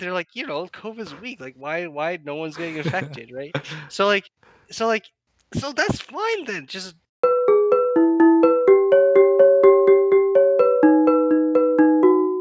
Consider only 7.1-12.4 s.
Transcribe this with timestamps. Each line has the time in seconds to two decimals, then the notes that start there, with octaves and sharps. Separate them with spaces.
7.23 B4
7.48 G#4
7.72 B4
7.96 E4
8.20 E4
8.43 B4
8.68 G4
8.92 C#5
9.16 G4
9.39 C#5
9.64 G4
9.87 G4
10.12 G4
10.35 C#5
10.59 B4
10.83 D#4
11.07 B4
11.31 D#4
11.55 B4
11.79 D#4
12.03 F#4